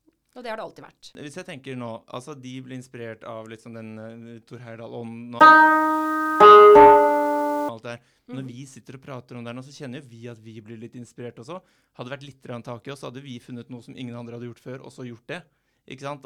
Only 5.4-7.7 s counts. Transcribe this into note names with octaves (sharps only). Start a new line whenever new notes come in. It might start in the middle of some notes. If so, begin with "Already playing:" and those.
D#4
G#3
D4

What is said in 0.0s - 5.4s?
og det har det alltid vært. Hvis jeg tenker nå, altså de blir inspirert av sånn den uh, Tor Heyerdahl-ånden og